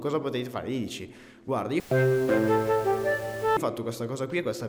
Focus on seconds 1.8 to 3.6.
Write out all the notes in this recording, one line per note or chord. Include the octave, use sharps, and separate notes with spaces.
C3 C5
A2 C5
A4
A4
G4
D5
A4